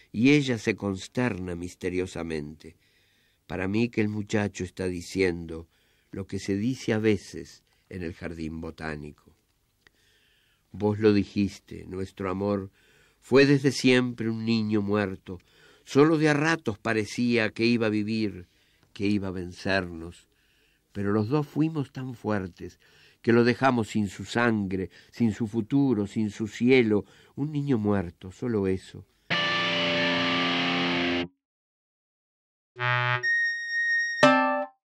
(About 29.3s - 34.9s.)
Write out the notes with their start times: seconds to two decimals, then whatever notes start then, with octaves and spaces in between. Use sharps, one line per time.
29.32 F2 D5
32.78 B2
33.23 A#6
34.23 C4 D5 A5